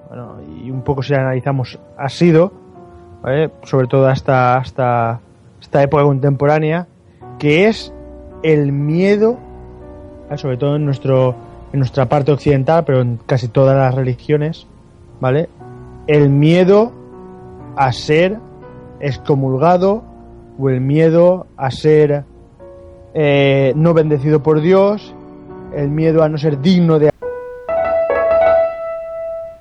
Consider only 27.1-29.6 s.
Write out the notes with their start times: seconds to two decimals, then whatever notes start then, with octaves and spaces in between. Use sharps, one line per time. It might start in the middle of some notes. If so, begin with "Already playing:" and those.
27.22 B4
27.69 E5
27.77 F#5
27.85 E5
28.10 C#5
28.15 E5
28.31 E5
28.41 F#5
28.46 E5